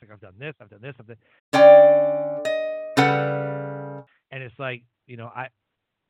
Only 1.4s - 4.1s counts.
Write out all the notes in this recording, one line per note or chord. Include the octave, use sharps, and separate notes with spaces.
D3 C#4 D5 G5
D#5
C#3 G3 A4 B4 F#5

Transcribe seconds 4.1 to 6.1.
and it's like, you know, I